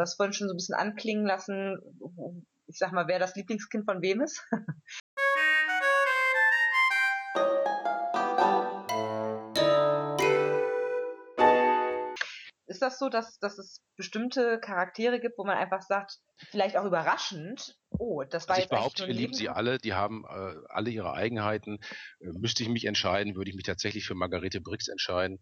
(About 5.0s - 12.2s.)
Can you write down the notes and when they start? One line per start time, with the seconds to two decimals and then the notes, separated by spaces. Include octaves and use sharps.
5.17 C#5
5.36 D#4
5.68 F#5
5.81 C#5
6.06 C5
6.34 A5
6.51 A#5
6.73 C6
6.91 G5
7.35 C#5 D#5
7.66 G#5
7.85 F5
8.14 B3 G4
8.38 G3 B3 A4 G5
8.89 A2 E5 F5 B5
9.56 D3 D#4 E4 D5 D#5
10.19 G4 A4 B4 B5 C7 D#7
11.38 B3 D#4 F#4 G#4 A5